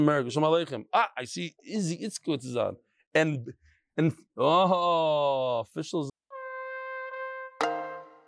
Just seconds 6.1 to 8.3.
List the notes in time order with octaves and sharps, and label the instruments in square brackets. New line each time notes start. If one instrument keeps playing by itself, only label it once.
[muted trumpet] C5
C5
[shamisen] D#3 F5 [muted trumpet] C5